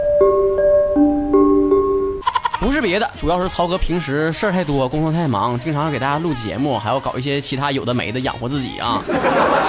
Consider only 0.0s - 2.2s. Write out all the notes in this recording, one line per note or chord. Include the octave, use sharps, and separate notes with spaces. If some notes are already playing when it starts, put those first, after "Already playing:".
Already playing: D5
G4
D5
D4
G4
G4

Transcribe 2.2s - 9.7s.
不是别的，主要是曹哥平时事儿太多，工作太忙，经常给大家录节目，还要搞一些其他有的没的养活自己啊。